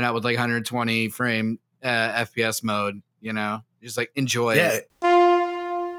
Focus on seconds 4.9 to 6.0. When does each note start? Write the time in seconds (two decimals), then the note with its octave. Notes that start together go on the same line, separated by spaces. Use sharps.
5.03 F4